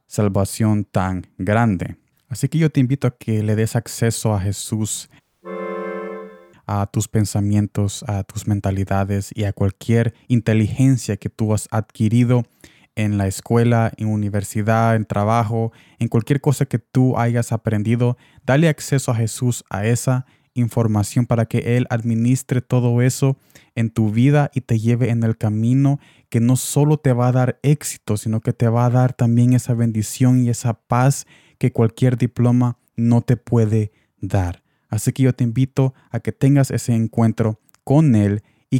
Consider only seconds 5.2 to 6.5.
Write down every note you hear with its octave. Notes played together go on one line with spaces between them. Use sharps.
F#3 G3 F4 A4 C5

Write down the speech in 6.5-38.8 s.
a tus pensamientos, a tus mentalidades y a cualquier inteligencia que tú has adquirido en la escuela, en universidad, en trabajo, en cualquier cosa que tú hayas aprendido, dale acceso a Jesús a esa información para que Él administre todo eso en tu vida y te lleve en el camino que no solo te va a dar éxito, sino que te va a dar también esa bendición y esa paz que cualquier diploma no te puede dar. Así que yo te invito a que tengas ese encuentro con Él y